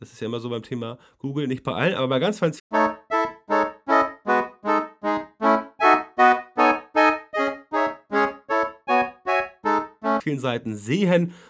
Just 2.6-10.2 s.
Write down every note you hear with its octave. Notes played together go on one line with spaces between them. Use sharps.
A3 D#4 A4 C#5
E4 A4 E5
G#3 D#4 A4 C#5
C#4 E4 A4 D#5
G#3 B3 F#4 B4
G#3 D#4 A4
G#3 D#4 G#4
A3 C#4 E4
D#4 F#4 A4 E5 G#5
B3 F#4 B4 D#5
B3 D#4 A4 C#5 G#5
D#4 A4 D#5 G#5
C#4 G#4 D#5
D#4 G#4 C#5 E5
G#3 C#4 G#4 C#5
E4 A4 C#5
B3 F#4 C#5 G#5
F#4 C#5 E5 G#5
G#3 D#4 A4
A3 C#4